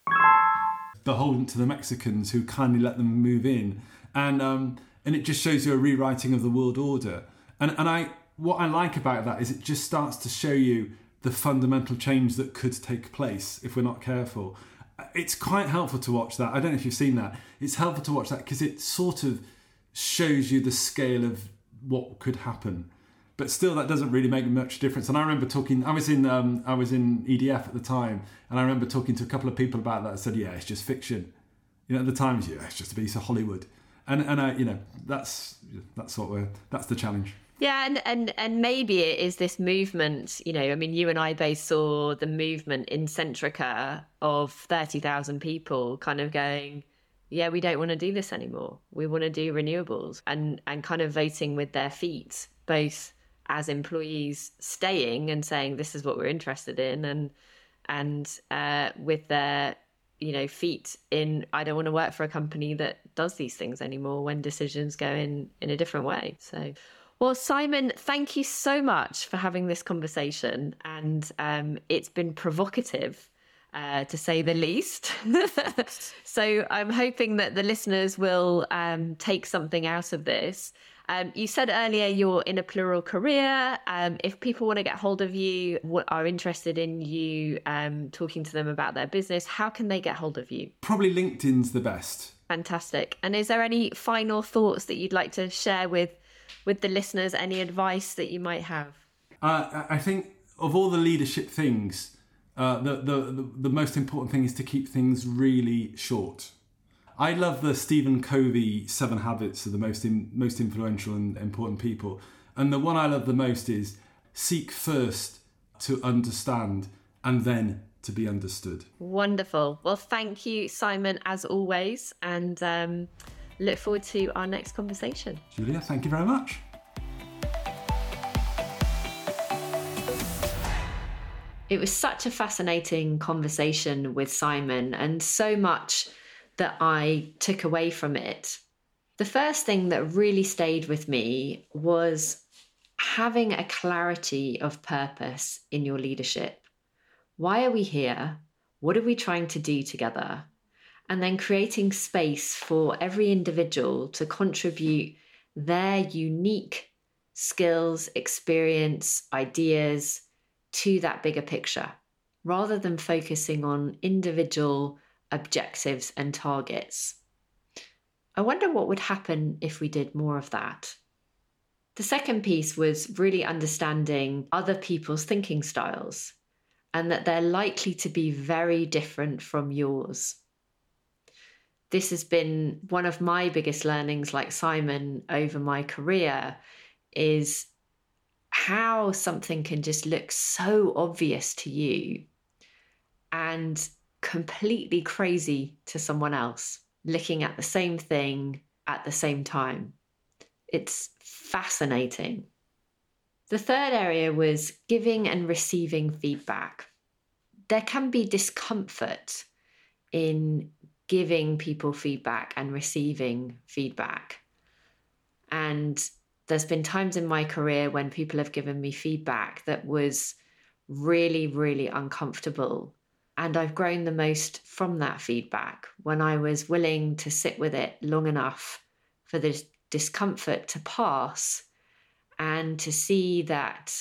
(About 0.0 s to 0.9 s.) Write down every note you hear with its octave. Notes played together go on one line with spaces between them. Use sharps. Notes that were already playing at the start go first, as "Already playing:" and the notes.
A5 C6 C#6 E6 G#6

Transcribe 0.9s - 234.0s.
beholden to the Mexicans who kindly let them move in. And um, and it just shows you a rewriting of the world order. And and I what I like about that is it just starts to show you the fundamental change that could take place if we're not careful. It's quite helpful to watch that. I don't know if you've seen that. It's helpful to watch that because it sort of shows you the scale of what could happen. But still, that doesn't really make much difference. And I remember talking. I was in um, I was in EDF at the time, and I remember talking to a couple of people about that. I said, "Yeah, it's just fiction." You know, at the time, yeah, it's just a piece of Hollywood. And and I, you know, that's that's what we're that's the challenge. Yeah, and, and and maybe it is this movement. You know, I mean, you and I both saw the movement in Centrica of thirty thousand people, kind of going, "Yeah, we don't want to do this anymore. We want to do renewables," and and kind of voting with their feet, both as employees staying and saying, "This is what we're interested in," and and uh, with their you know feet in i don't want to work for a company that does these things anymore when decisions go in in a different way so well, Simon, thank you so much for having this conversation. And um, it's been provocative uh, to say the least. so I'm hoping that the listeners will um, take something out of this. Um, you said earlier you're in a plural career. Um, if people want to get hold of you, are interested in you um, talking to them about their business, how can they get hold of you? Probably LinkedIn's the best. Fantastic. And is there any final thoughts that you'd like to share with with the listeners? Any advice that you might have? Uh, I think of all the leadership things, uh, the, the, the the most important thing is to keep things really short. I love the Stephen Covey Seven Habits of the most in, most influential and important people, and the one I love the most is seek first to understand and then to be understood. Wonderful. Well, thank you, Simon, as always, and um, look forward to our next conversation. Julia, thank you very much. It was such a fascinating conversation with Simon, and so much that I took away from it. The first thing that really stayed with me was having a clarity of purpose in your leadership. Why are we here? What are we trying to do together? And then creating space for every individual to contribute their unique skills, experience, ideas to that bigger picture, rather than focusing on individual objectives and targets. I wonder what would happen if we did more of that. The second piece was really understanding other people's thinking styles and that they're likely to be very different from yours. This has been one of my biggest learnings, like Simon, over my career, is how something can just look so obvious to you and completely crazy to someone else looking at the same thing at the same time. It's fascinating. The third area was giving and receiving feedback. There can be discomfort in giving people feedback and receiving feedback. And there's been times in my career when people have given me feedback that was really, really uncomfortable and I've grown the most from that feedback when I was willing to sit with it long enough for the discomfort to pass and to see that